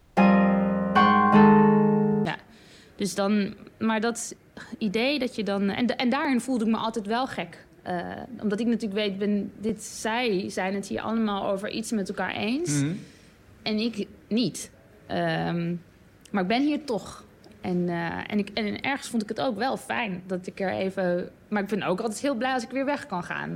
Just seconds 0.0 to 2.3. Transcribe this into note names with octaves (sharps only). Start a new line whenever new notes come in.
F2 G3 F4 A#4 G#5 D#6
G#2 F#5 G5 C6 C#6
D#3 G#3 G#4 A4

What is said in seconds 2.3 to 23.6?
ja. Dus dan, maar dat idee dat je dan. En, en daarin voelde ik me altijd wel gek. Eh, omdat ik natuurlijk weet, ben, dit, zij zijn het hier allemaal over iets met elkaar eens. Mhm. En ik niet. Ehm, maar ik ben hier toch. En, eh, en, ik, en ergens vond ik het ook wel fijn dat ik er even. Maar ik ben ook altijd heel blij als ik weer weg kan gaan.